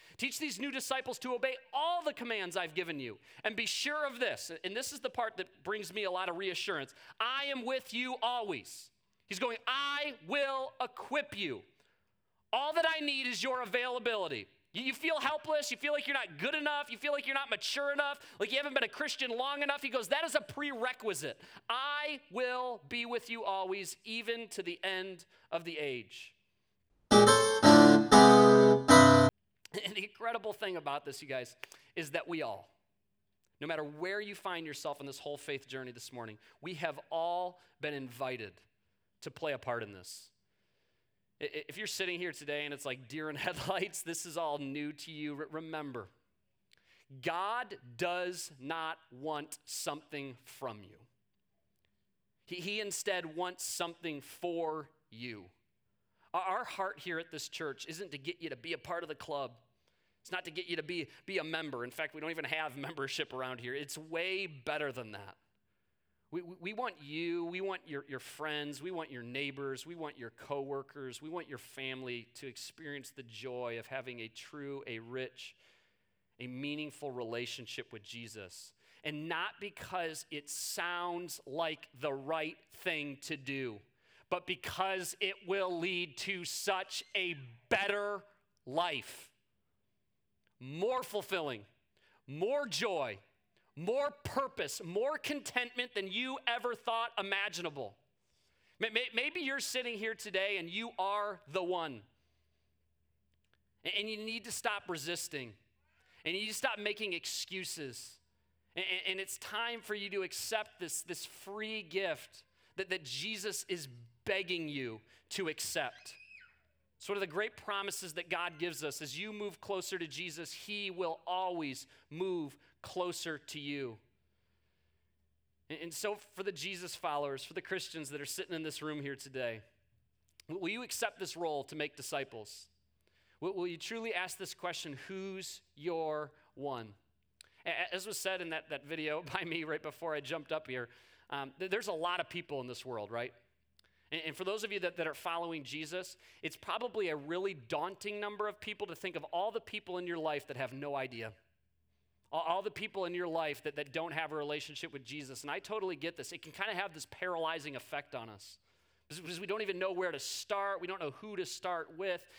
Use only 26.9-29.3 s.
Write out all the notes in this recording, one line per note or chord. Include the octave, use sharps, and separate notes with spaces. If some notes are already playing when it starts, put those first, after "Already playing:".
A#2 G#3 G4
A4 C5 C#5
A2 D3 F3 D4
C3 G#3 B3 G4 G#4
G2 C3 C4 B4 B5 D#6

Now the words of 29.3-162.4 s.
And the incredible thing about this, you guys, is that we all, no matter where you find yourself in this whole faith journey this morning, we have all been invited to play a part in this. If you're sitting here today and it's like deer in headlights, this is all new to you, remember God does not want something from you. He, he instead wants something for you. Our heart here at this church isn't to get you to be a part of the club. It's not to get you to be, be a member. In fact, we don't even have membership around here. It's way better than that. We, we want you, we want your, your friends, we want your neighbors, we want your coworkers, we want your family to experience the joy of having a true, a rich, a meaningful relationship with Jesus. And not because it sounds like the right thing to do, but because it will lead to such a better life. More fulfilling, more joy, more purpose, more contentment than you ever thought imaginable. Maybe you're sitting here today and you are the one. And you need to stop resisting. And you stop making excuses. And, and, it's time for you to accept this, this free gift that, that Jesus is begging you to accept. It's one of the great promises that God gives us. As you move closer to Jesus, He will always move closer to you. And, so, for the Jesus followers, for the Christians that are sitting in this room here today, will you accept this role to make disciples? Will, will you truly ask this question who's your one? As was said in that, that video by me right before I jumped up here, um, there's a lot of people in this world, right? And, and for those of you that, that are following Jesus, it's probably a really daunting number of people to think of all the people in your life that have no idea all the people in your life that, that don't have a relationship with Jesus. And I totally get this. It can kind of have this paralyzing effect on us because we don't even know where to start. We don't know who to start with.